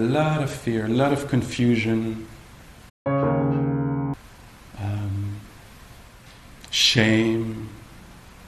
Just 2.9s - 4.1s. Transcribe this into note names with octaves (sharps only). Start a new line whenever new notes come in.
C#3 C#5
D#2 A#4
C#3